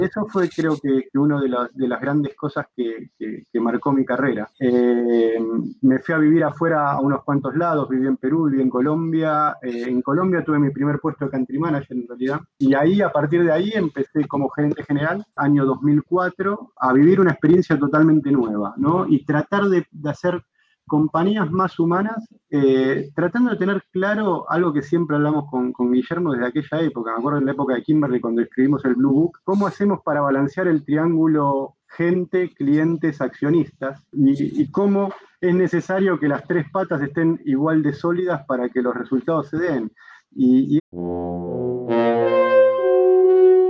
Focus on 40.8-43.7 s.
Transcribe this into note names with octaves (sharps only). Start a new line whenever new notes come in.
F2
B2
A#2
C5
F#4
F#4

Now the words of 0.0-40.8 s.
eso fue creo que, una de las, de las grandes cosas que, marcó mi carrera. Eh, me fui a vivir afuera a unos cuantos lados, viví en Perú, viví en Colombia. Eh, en Colombia tuve mi primer puesto de country manager en realidad. Y ahí, a partir de ahí, empecé como gerente general, año 2004, a vivir una experiencia totalmente nueva, ¿no? Y tratar de, hacer compañías más humanas, eh, tratando de tener claro algo que siempre hablamos con, Guillermo desde aquella época, me acuerdo en la época de Kimberly cuando escribimos el Blue Book, cómo hacemos para balancear el triángulo gente, clientes, accionistas y, y cómo es necesario que las tres patas estén igual de sólidas para que los resultados se den. Y,